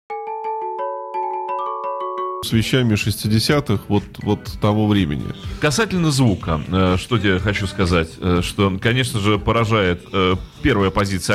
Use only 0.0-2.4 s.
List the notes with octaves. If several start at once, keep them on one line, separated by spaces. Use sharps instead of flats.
A4 G#5
A4 A5
A4 A5
F#4 A5
C#5 B5
C#5
F#4 A5
G#5
F#4 A5
C#5 B5
D6
A4 C#6
C#5 B5
F#4 C#6
F#4 C#6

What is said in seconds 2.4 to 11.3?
с вещами 60-х вот, вот того времени. Касательно звука, э, что тебе хочу сказать, э, что, конечно же, поражает э, первая позиция,